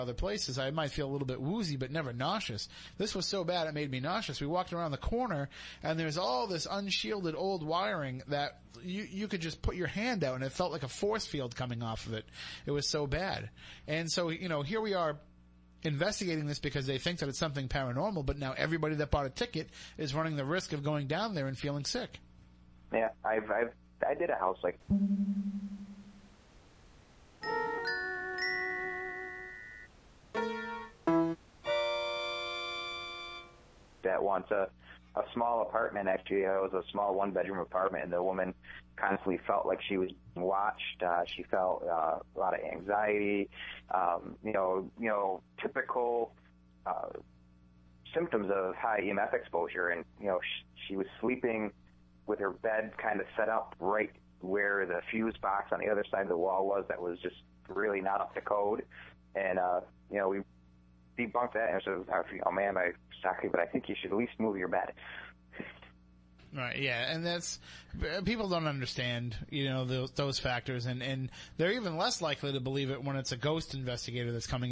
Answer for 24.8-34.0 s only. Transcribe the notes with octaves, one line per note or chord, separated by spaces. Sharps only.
G3 G#3
A4 A#4 A#6
F#4 F#6 A6
A#6 B6
A3 A#4
E3 E4
F4 B4 D5 A#5 D6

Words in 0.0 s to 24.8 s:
other places, I might feel a little bit woozy, but never nauseous. This was so bad it made me nauseous. We walked around the corner, and there's all this unshielded old wiring that you you could just put your hand out, and it felt like a force field coming off of it. It was so bad, and so you know here we are investigating this because they think that it's something paranormal, but now everybody that bought a ticket is running the risk of going down there and feeling sick. Yeah, I've I've I did a house like